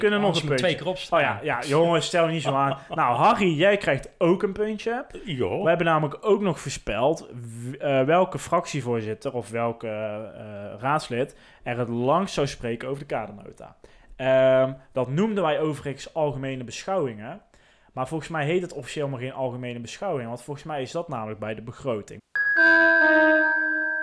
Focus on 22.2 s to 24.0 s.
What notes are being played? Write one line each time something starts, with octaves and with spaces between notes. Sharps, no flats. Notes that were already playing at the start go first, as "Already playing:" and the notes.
G#6
E4 G6
D#4